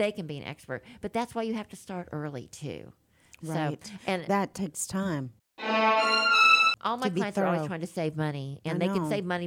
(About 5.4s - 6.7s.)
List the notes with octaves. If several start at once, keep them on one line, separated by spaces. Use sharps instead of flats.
A3
F6
E6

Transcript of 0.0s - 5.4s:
they can be an expert. But that's why you have to start early too. Right. So, and that takes time.